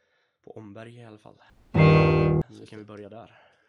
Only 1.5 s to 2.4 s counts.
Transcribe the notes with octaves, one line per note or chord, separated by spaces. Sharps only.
D#1 G2 D#3 C7